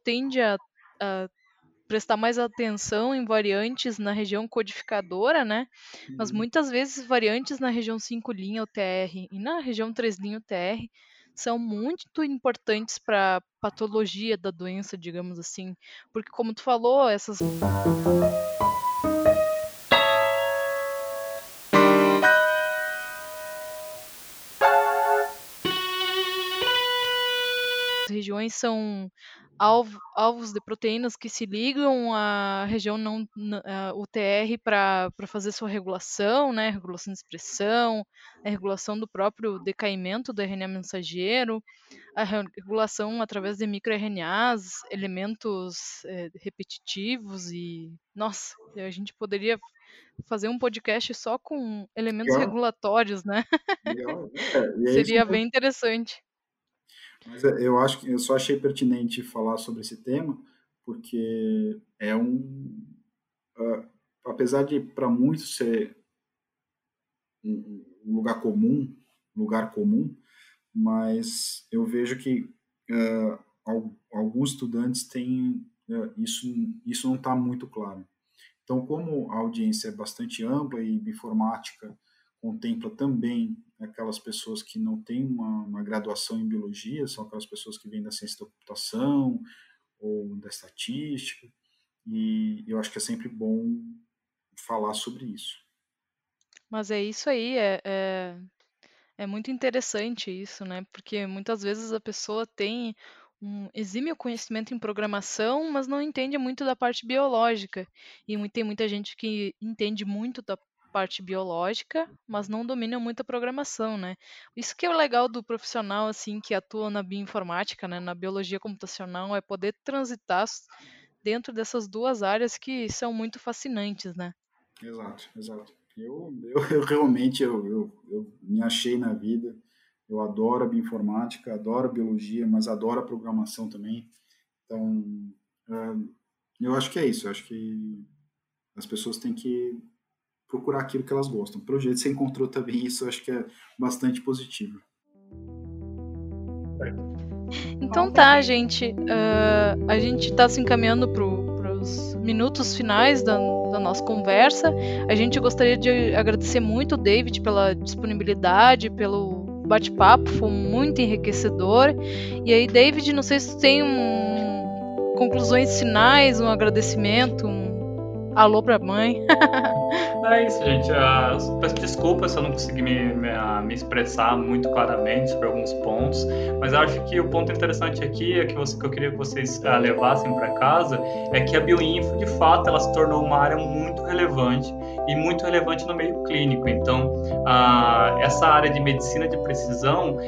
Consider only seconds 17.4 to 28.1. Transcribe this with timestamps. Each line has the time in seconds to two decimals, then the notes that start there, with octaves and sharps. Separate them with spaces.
17.41 E3
17.62 G2
17.85 E3
18.06 F2
18.22 D#5
18.61 B5
19.04 D#4
19.26 D#5
19.92 C#5 E5 A5 A#5 D#6
21.73 D#3 G3 D4 C6 D6 B6
22.22 D#5 F#5 B5 F#6 G6 A#6
24.61 G#4 C#5 F5 F#5 A5
25.66 F#4
26.62 B4 B5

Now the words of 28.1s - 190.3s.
regiões são alvo, alvos de proteínas que se ligam à região não à UTR para fazer sua regulação, né, regulação de expressão, a regulação do próprio decaimento do RNA mensageiro, a regulação através de microRNAs, elementos é, repetitivos e nossa, a gente poderia fazer um podcast só com elementos Legal. regulatórios, né? Legal. É, Seria bem interessante. Mas é, eu acho que eu só achei pertinente falar sobre esse tema, porque é um. Uh, apesar de para muitos ser um, um, lugar comum, lugar comum, mas eu vejo que uh, alguns estudantes têm uh, isso, isso não está muito claro. Então, como a audiência é bastante ampla e informática contempla também aquelas pessoas que não têm uma, uma, graduação em biologia, são aquelas pessoas que vêm da ciência da computação ou da estatística, e eu acho que é sempre bom falar sobre isso. Mas é isso aí, é, é, é muito interessante isso, né? Porque muitas vezes a pessoa tem um exímio conhecimento em programação, mas não entende muito da parte biológica. E tem muita gente que entende muito da parte biológica, mas não domina muito a programação, né? Isso que é o legal do profissional assim que atua na bioinformática, né, na biologia computacional, é poder transitar dentro dessas duas áreas que são muito fascinantes, né? Exato, exato. Eu, eu, eu realmente eu, eu, eu me achei na vida eu adoro a bioinformática, adoro a biologia, mas adoro a programação também. Então, eu acho que é isso. Eu acho que as pessoas têm que procurar aquilo que elas gostam. Pelo jeito, você encontrou também isso, eu acho que é bastante positivo. Então tá, gente. Uh, a gente está se encaminhando para os minutos finais da, da, nossa conversa. A gente gostaria de agradecer muito o David pela disponibilidade, pelo bate-papo, foi muito enriquecedor. E aí, David, não sei se tem um, conclusões finais, um agradecimento, um alô pra mãe. é isso, gente. Uh, peço desculpas se eu não consegui me, me, uh, me, expressar muito claramente sobre alguns pontos, mas acho que o ponto interessante aqui é que, você, que eu queria que vocês uh, levassem para casa é que a bioinfo, de fato, ela se tornou uma área muito relevante e muito relevante no meio clínico. Então, essa área de medicina de precisão,